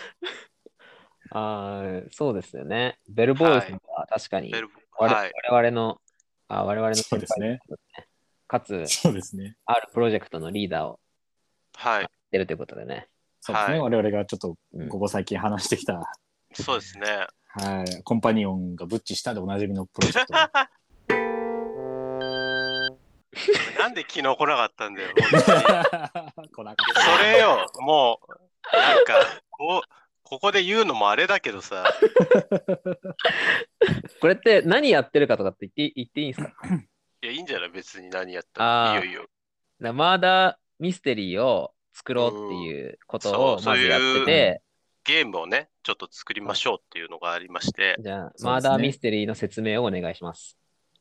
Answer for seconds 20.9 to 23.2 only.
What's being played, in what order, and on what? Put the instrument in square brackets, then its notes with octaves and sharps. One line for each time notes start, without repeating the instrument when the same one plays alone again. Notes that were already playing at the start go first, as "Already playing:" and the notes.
[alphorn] A#3 [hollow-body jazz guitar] G4 A4 B4
[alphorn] C3
[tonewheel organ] G6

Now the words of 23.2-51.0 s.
なんで昨日来なかったんだよ。来なかったそれよ、もう、なんか、こう、ここで言うのもあれだけどさ、これって何やってるかとかって言って言っていいんですか？いや、いいんじゃない？別に何やったら。いいよいいよ。だマーダーミステリーを作ろうっていうことをうんそうまずやってて、ゲームをね、ちょっと作りましょうっていうのがありまして、じゃあ、マーダーミステリーの説明をお願いします。